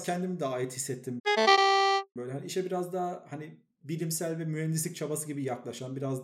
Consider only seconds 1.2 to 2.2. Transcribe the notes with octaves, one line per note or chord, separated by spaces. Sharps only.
G#4
A3
G4
G4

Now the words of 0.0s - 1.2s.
kendimi daha ait hissettim